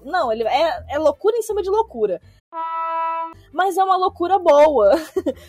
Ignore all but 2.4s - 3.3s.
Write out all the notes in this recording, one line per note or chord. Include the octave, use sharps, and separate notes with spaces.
E4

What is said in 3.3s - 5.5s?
Mas é uma loucura boa.